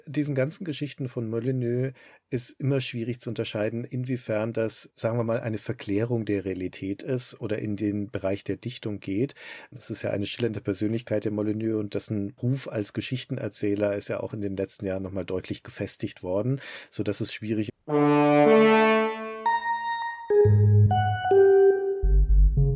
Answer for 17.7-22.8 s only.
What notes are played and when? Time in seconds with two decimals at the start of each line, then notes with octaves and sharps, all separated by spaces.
17.89 D3
18.45 A3
19.46 A#5
20.30 G#4
20.45 G#2
20.91 F#5
21.31 G4
22.03 G1
22.29 G1
22.57 C#3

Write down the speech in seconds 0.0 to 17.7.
diesen ganzen Geschichten von Molyneux ist immer schwierig zu unterscheiden, inwiefern das, sagen wir mal, eine Verklärung der Realität ist oder in den Bereich der Dichtung geht. Das ist ja eine schillernde Persönlichkeit der Molyneux und dessen Ruf als Geschichtenerzähler ist ja auch in den letzten Jahren nochmal deutlich gefestigt worden, so dass es schwierig